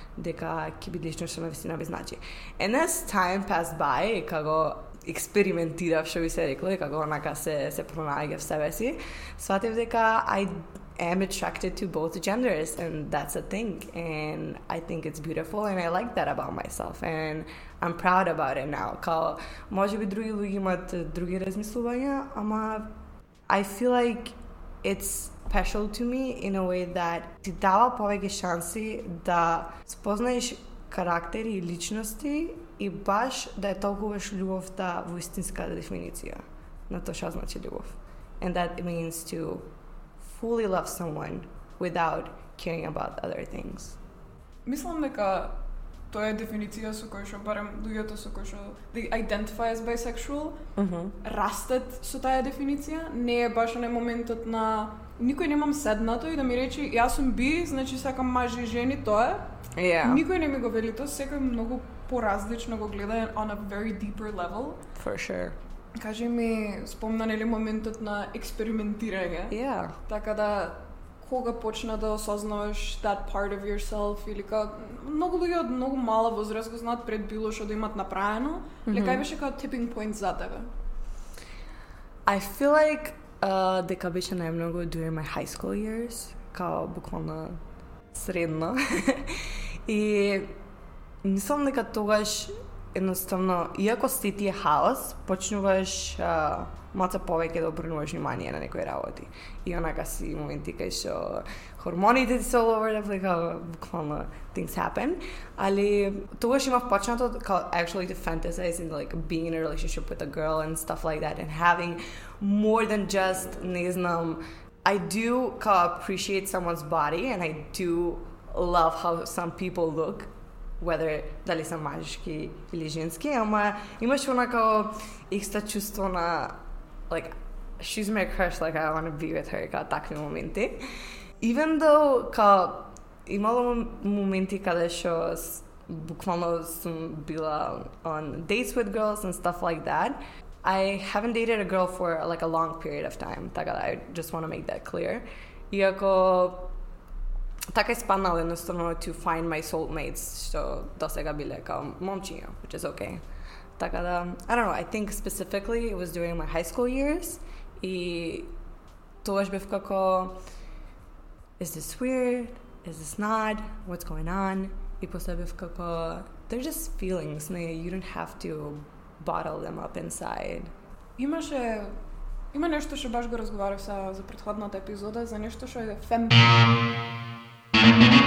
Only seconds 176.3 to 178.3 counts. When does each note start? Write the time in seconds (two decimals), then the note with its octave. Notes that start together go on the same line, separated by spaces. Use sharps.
176.31 A#2
177.74 A2
177.84 A#2
178.01 B2
178.12 C#3